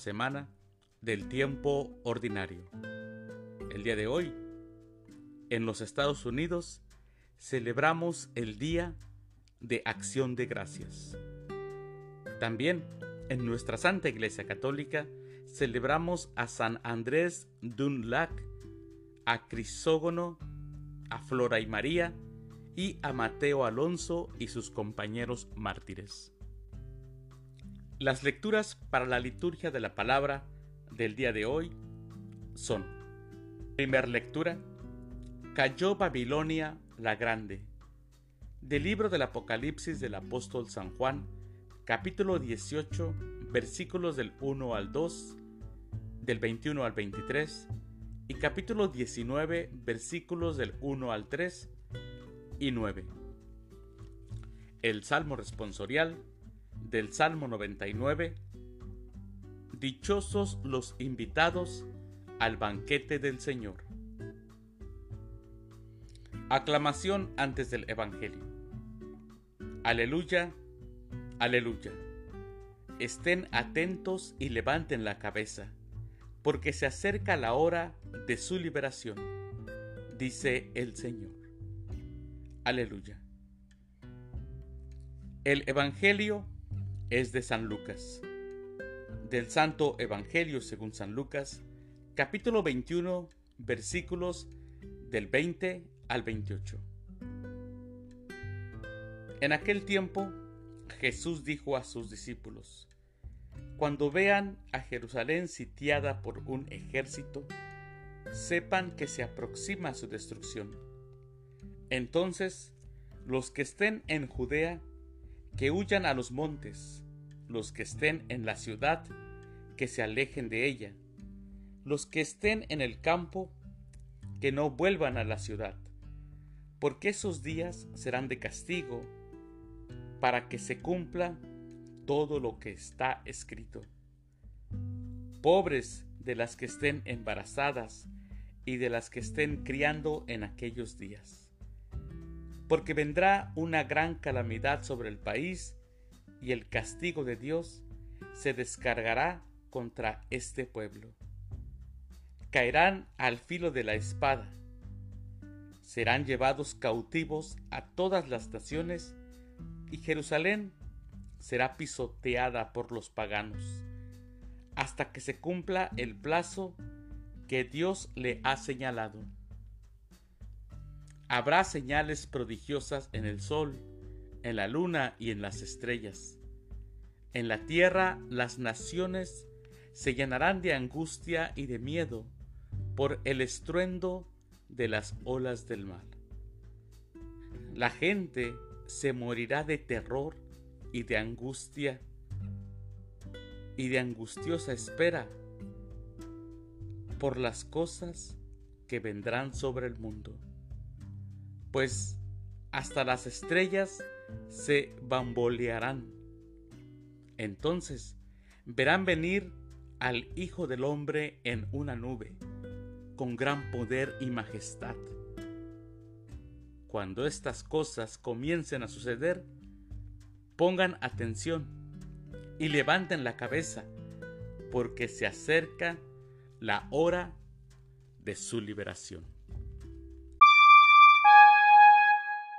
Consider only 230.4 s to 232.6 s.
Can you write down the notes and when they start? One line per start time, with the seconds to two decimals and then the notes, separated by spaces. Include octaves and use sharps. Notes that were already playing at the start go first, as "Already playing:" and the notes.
230.41 D6
231.24 G#5